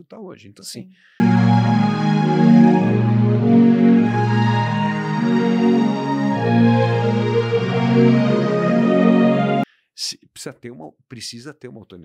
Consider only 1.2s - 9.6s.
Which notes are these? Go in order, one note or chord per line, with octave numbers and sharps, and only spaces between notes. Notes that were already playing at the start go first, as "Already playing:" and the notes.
Already playing: A#2 F#3 A#3 G#5
D#3 G#3 G#5
D#3 F#3 A#3 G#5
A#2 G#3
C#3 F#3 A#3
A#2 G#3 G#5
A#5
D#3 G#3
C#3 F#3 A#3 A#5
C#3 G#3
A#2 F3 A#3 G#5
C5
A#2 G#3 A#4
C3 F#3 A#3
C#3 F3 G#3 D#5
C#3 F#3 A#3
C#3 G#3 F5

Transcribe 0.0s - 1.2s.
está hoje. Então, assim,